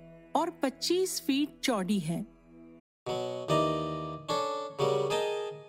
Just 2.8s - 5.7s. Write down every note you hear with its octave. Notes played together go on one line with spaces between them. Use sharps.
B2 F#3
D#2 E3 D5 D#5 A#5
C#4 D4 A4
C#3 F#3 G3 A#4
G#4 A#4 D#5 G5 A5 A#5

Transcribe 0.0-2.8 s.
और 25 फीट चौड़ी है।